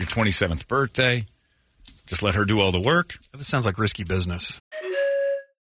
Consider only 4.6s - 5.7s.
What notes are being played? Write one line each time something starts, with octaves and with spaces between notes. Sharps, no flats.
D#5
F#4
C#5